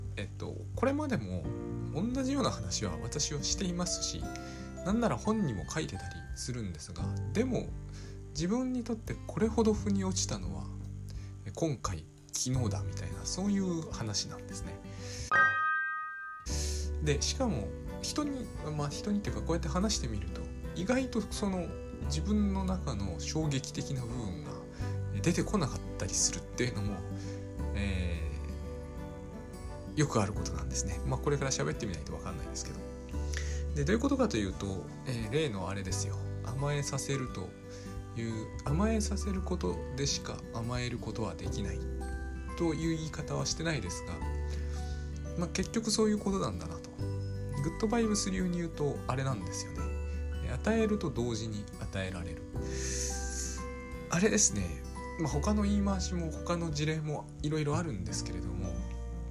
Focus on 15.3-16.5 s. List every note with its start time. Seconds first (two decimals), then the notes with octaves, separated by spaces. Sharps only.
15.32 D#6 G6 A#6